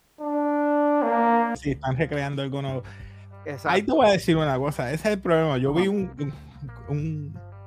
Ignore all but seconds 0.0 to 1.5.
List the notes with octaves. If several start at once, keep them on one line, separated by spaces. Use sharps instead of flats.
D4
A#3